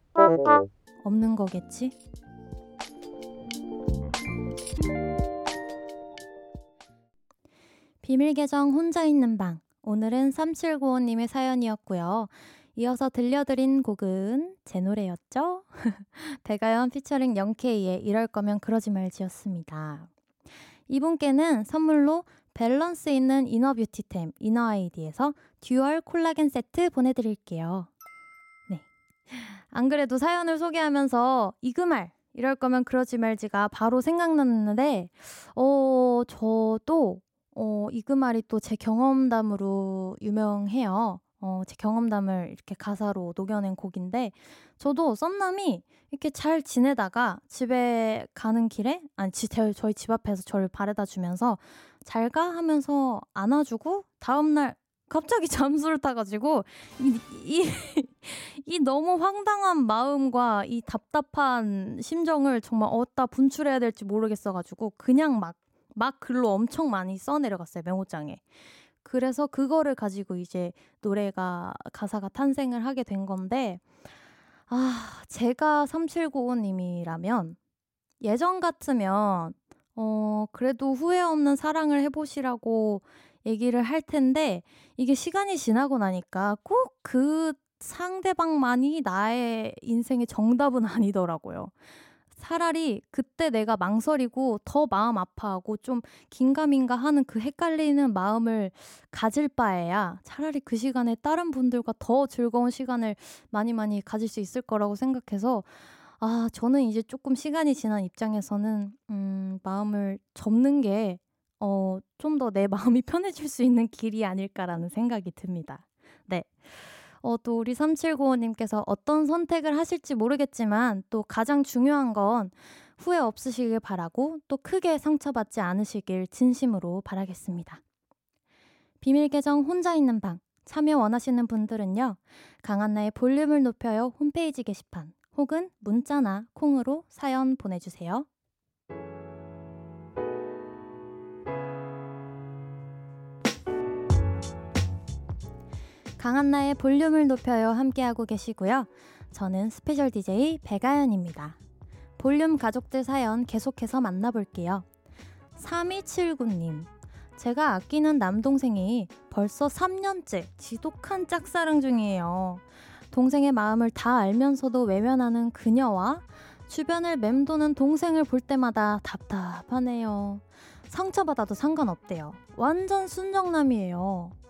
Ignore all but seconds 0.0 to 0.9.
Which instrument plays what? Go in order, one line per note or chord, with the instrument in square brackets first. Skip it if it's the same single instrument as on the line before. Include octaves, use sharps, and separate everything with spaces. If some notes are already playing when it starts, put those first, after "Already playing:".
[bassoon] G3 [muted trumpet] E4
[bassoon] E3
C#3
[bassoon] A2 [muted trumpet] D4
[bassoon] G2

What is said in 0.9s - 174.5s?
없는 거겠지? 비밀 계정 혼자 있는 방. 오늘은 3795님의 사연이었고요. 이어서 들려드린 곡은 제 노래였죠? 배가연 피처링 영케이의 이럴 거면 그러지 말지였습니다. 이분께는 선물로 밸런스 있는 이너 뷰티템 이너 아이디에서 듀얼 콜라겐 세트 보내드릴게요. 네. 안 그래도 사연을 소개하면서 이그말 이럴 거면 그러지 말지가 바로 생각났는데, 어, 저도, 어, 이그말이 또 제 경험담으로 유명해요. 어, 제 경험담을 이렇게 가사로 녹여낸 곡인데, 저도 썸남이 이렇게 잘 지내다가 집에 가는 길에, 아니, 지, 저희 집 앞에서 저를 바래다 주면서 잘 가? 하면서 안아주고, 다음날 갑자기 잠수를 타가지고, 이, 이, 이 너무 황당한 마음과 이 답답한 심정을 정말 어디다 분출해야 될지 모르겠어가지고, 그냥 막, 막 글로 엄청 많이 써내려갔어요, 메모장에. 그래서 그거를 가지고 이제 노래가 가사가 탄생을 하게 된 건데 아, 제가 3795님이라면 예전 같으면 어, 그래도 후회 없는 사랑을 해보시라고 얘기를 할 텐데, 이게 시간이 지나고 나니까 꼭 그 상대방만이 나의 인생의 정답은 아니더라고요. 차라리 그때 내가 망설이고 더 마음 아파하고 좀 긴가민가 하는 그 헷갈리는 마음을 가질 바에야 차라리 그 시간에 다른 분들과 더 즐거운 시간을 많이 많이 가질 수 있을 거라고 생각해서 아, 저는 이제 조금 시간이 지난 입장에서는, 음, 마음을 접는 게, 어, 좀 더 내 마음이 편해질 수 있는 길이 아닐까라는 생각이 듭니다. 네. 어, 또 우리 3795님께서 어떤 선택을 하실지 모르겠지만 또 가장 중요한 건 후회 없으시길 바라고 또 크게 상처받지 않으시길 진심으로 바라겠습니다. 비밀 계정 혼자 있는 방 참여 원하시는 분들은요. 강한나의 볼륨을 높여요 홈페이지 게시판 혹은 문자나 콩으로 사연 보내주세요. 강한나의 볼륨을 높여요 함께하고 계시고요. 저는 스페셜 DJ 백아연입니다. 볼륨 가족들 사연 계속해서 만나볼게요. 3279님. 제가 아끼는 남동생이 벌써 3년째 지독한 짝사랑 중이에요. 동생의 마음을 다 알면서도 외면하는 그녀와 주변을 맴도는 동생을 볼 때마다 답답하네요. 상처받아도 상관없대요. 완전 순정남이에요.